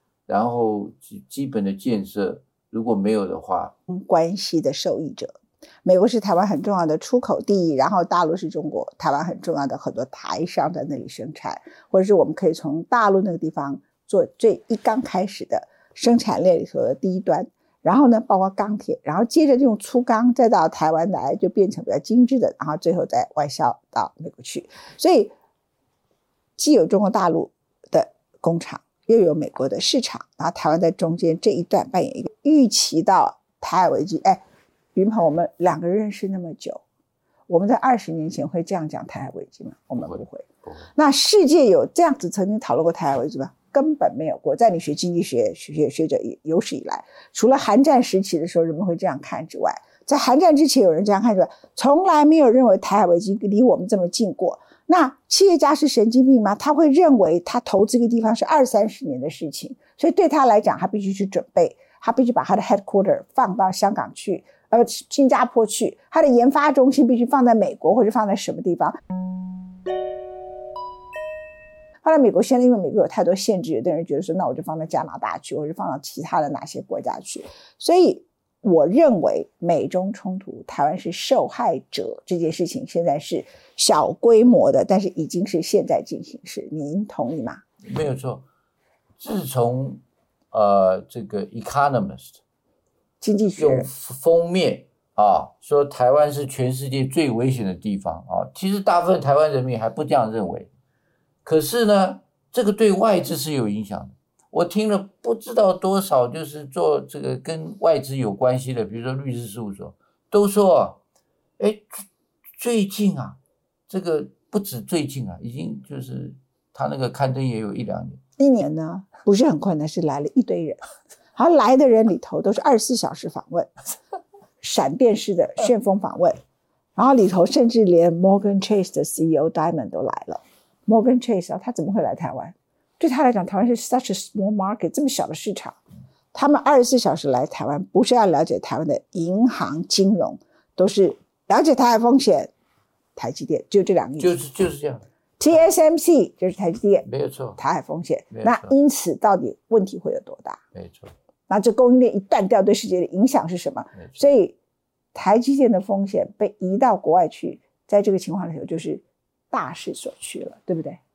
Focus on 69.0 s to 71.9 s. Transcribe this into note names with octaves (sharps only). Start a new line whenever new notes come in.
F#3
F#4 D5 D#5 F#5
B5
D#5 A#6 E7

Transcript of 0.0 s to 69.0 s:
然后基基本的建设如果没有的话，关系的受益者，美国是台湾很重要的出口地，然后大陆是中国台湾很重要的很多台商在那里生产，或者是我们可以从大陆那个地方做最一刚开始的生产链里头的第一端。然后呢，包括钢铁，然后接着用粗钢再到台湾来，就变成比较精致的，然后最后再外销到美国去。所以既有中国大陆的工厂，又有美国的市场，然后台湾在中间这一段扮演一个预期到台海危机。哎，云鹏，我们两个认识那么久，我们在二十年前会这样讲台海危机吗？我们不会。那世界有这样子曾经讨论过台海危机吗？根本没有过，在你学经济学学学者有史以来，除了韩战时期的时候人们会这样看之外，在韩战之前有人这样看之外，从来没有认为台海危机离我们这么近过。那企业家是神经病吗？他会认为他投资一个地方是二三十年的事情，所以对他来讲，他必须去准备，他必须把他的 headquarter 放到香港去。呃，新加坡去，它的研发中心必须放在美国，或者放在什么地方？